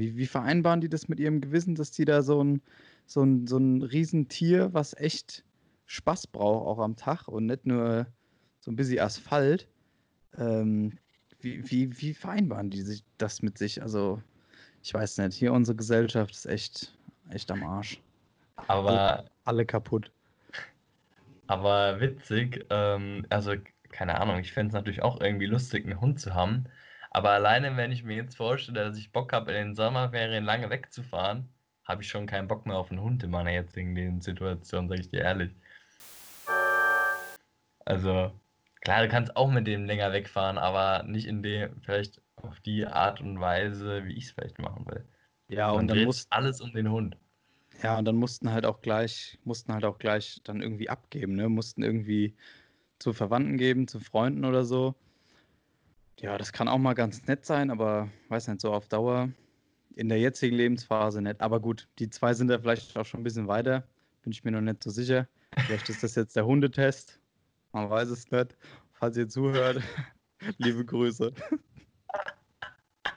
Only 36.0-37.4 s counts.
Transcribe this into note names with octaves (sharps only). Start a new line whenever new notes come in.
F#2 F#3 A4 D5 G5